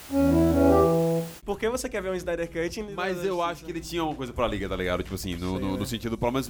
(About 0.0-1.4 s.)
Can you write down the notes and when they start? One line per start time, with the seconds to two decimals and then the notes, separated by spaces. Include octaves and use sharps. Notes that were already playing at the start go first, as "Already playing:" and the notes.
0.11 E2 C#4
0.31 E4
0.49 E3 C#4
0.68 G4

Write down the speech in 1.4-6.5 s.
por que você quer ver um Snyder Cut? em- Mas eu acho que ele tinha uma coisa pra Liga, tá ligado? Tipo assim, no, Sei, no, né? no sentido, pelo menos.